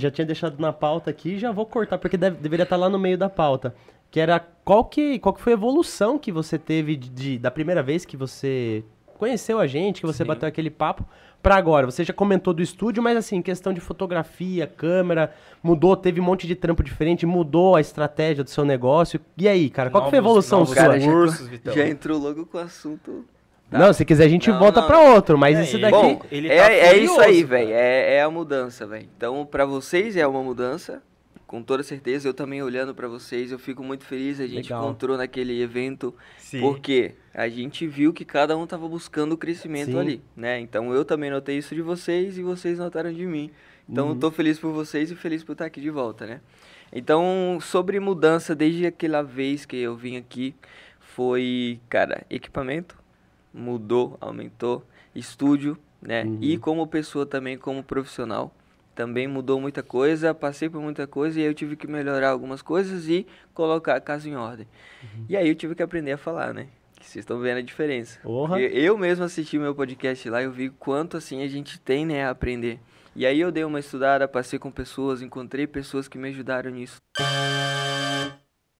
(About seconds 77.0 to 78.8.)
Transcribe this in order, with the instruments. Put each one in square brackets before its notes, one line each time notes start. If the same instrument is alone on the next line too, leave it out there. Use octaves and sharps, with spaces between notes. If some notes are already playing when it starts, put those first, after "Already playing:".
[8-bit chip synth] C#3 D5 G6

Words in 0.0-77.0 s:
Já tinha deixado na pauta aqui, já vou cortar, porque deve- deveria estar lá no meio da pauta. Que era qual que, qual que foi a evolução que você teve de, de- da primeira vez que você conheceu a gente, que você Sim. bateu aquele papo, pra agora. Você já comentou do estúdio, mas assim, questão de fotografia, câmera, mudou, teve um monte de trampo diferente, mudou a estratégia do seu negócio. E aí, cara, qual que foi a Novos- evolução novos sua? Cara, já- cursos, Vitão. Já entrou logo com o assunto. Não, se quiser a gente Não, volta pra outro, mas É, esse daqui... Bom, ele é, tá é isso furioso, aí, velho. É, é a mudança, velho. Então, pra vocês é uma mudança. Com toda certeza, eu também olhando pra vocês, eu fico muito feliz. A gente Legal. encontrou naquele evento Sim. Porque a gente viu que cada um tava buscando o crescimento Sim. ali, né? Então eu também notei isso de vocês e vocês notaram de mim. Então Uhum. eu tô feliz por vocês e feliz por estar aqui de volta, né? Então, sobre mudança desde aquela vez que eu vim aqui, foi, cara, equipamento mudou, aumentou, estúdio, né? Uhum. E como pessoa também, como profissional, também mudou muita coisa, passei por muita coisa e aí eu tive que melhorar algumas coisas e colocar a casa em ordem. Uhum. E aí eu tive que aprender a falar, né? Que vocês estão vendo a diferença. Eu, mesmo assisti meu podcast lá e eu vi quanto assim a gente tem, né, a aprender. E aí eu dei uma estudada, passei com pessoas, encontrei pessoas que me ajudaram nisso